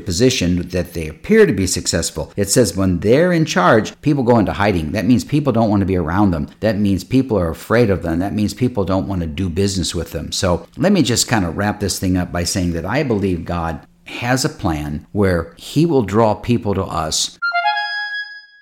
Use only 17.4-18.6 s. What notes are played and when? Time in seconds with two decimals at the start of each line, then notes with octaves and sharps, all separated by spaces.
17.42 F6
17.53 F5
17.64 G#5
17.75 G#6